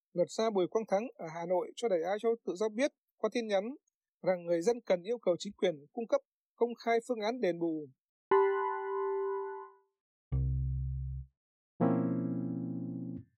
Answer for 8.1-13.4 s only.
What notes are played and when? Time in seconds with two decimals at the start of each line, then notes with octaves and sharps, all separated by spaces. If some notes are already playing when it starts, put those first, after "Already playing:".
8.31 G4 A5 B5 C6 F#6
10.32 C2
11.80 B2 F3 A#3 C4 C#4 E4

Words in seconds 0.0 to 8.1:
luật gia Bùi Quang Thắng ở Hà Nội cho đẩy Ai Châu tự do biết qua tin nhắn rằng người dân cần yêu cầu chính quyền cung cấp công khai phương án đền bù,